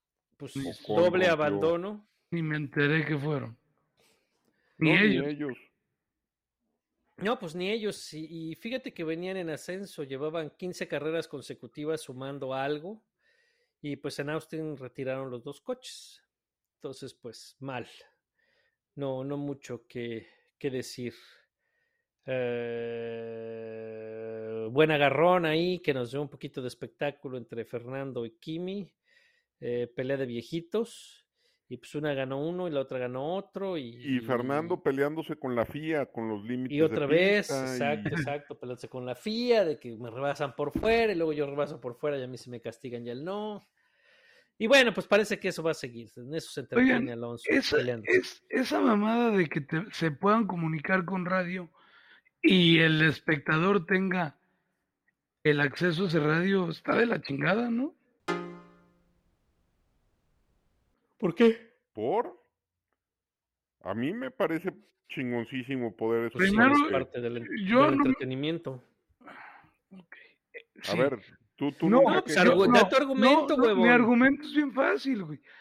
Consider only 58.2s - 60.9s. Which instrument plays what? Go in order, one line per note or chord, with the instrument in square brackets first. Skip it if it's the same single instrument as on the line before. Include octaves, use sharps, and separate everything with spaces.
[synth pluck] F3 D4 F4 G4 G#4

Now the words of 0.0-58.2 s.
Pues doble abandono. Ni me enteré que fueron. Ni No, ellos. Ni ellos. No, pues ni ellos. Y, y fíjate que venían en ascenso, llevaban 15 carreras consecutivas sumando algo. Y pues en Austin retiraron los dos coches. Entonces, pues mal. No, no mucho que, que decir. Eh, buen agarrón ahí que nos dio un poquito de espectáculo entre Fernando y Kimi. Eh, pelea de viejitos. Y pues una ganó uno y la otra ganó otro. Y, Y Fernando peleándose con la FIA, con los límites. y otra de vez, pista, y- exacto, exacto, pelearse con la FIA, de que me rebasan por fuera y luego yo rebaso por fuera y a mí se me castigan y él no. Y bueno, pues parece que eso va a seguir. En eso se entretiene Oigan, Alonso Esa, peleando. es, esa mamada de que te- se puedan comunicar con radio y el espectador tenga el acceso a ese radio está de la chingada, ¿no?